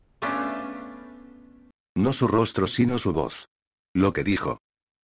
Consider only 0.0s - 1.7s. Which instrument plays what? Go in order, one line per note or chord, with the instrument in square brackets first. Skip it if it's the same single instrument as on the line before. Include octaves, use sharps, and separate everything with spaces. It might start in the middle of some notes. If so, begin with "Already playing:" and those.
[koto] A3 B3 C#4 D4 F4